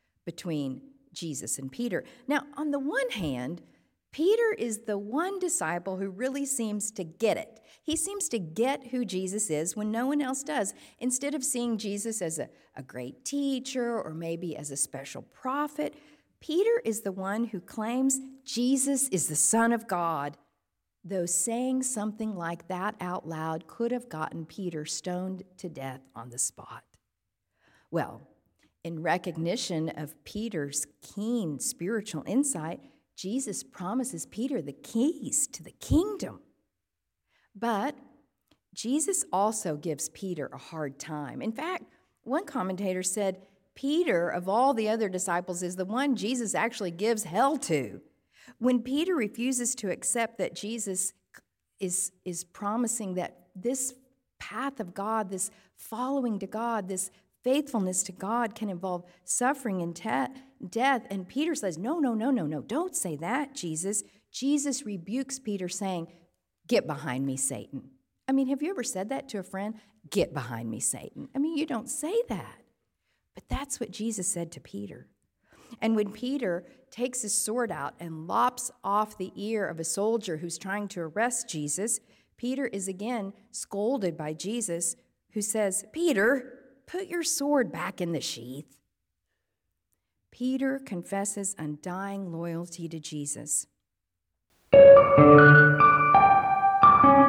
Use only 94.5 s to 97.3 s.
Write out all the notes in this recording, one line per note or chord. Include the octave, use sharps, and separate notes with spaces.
C#5
D6
D3
F#6
D6
G5
D6
C#4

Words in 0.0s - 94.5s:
between Jesus and Peter. Now, on the one hand, Peter is the one disciple who really seems to get it. He seems to get who Jesus is when no one else does. Instead of seeing Jesus as a, a great teacher or maybe as a special prophet, Peter is the one who claims Jesus is the Son of God, though saying something like that out loud could have gotten Peter stoned to death on the spot. Well, in recognition of Peter's keen spiritual insight, Jesus promises Peter the keys to the kingdom. But Jesus also gives Peter a hard time. In fact, one commentator said, Peter, of all the other disciples, is the one Jesus actually gives hell to. When Peter refuses to accept that Jesus is, is promising that this path of God, this following to God, this faithfulness to God can involve suffering and te- death. And Peter says, No, no, no, no, no, don't say that, Jesus. Jesus rebukes Peter, saying, Get behind me, Satan. I mean, have you ever said that to a friend? Get behind me, Satan. I mean, you don't say that. But that's what Jesus said to Peter. And when Peter takes his sword out and lops off the ear of a soldier who's trying to arrest Jesus, Peter is again scolded by Jesus, who says, Peter, Put your sword back in the sheath. Peter confesses undying loyalty to Jesus.